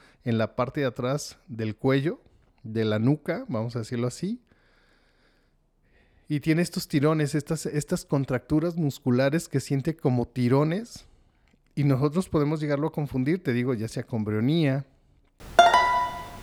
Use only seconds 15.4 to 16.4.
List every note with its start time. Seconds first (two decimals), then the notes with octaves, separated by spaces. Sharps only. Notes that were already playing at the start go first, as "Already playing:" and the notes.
15.59 F5
15.66 A#5
15.74 B5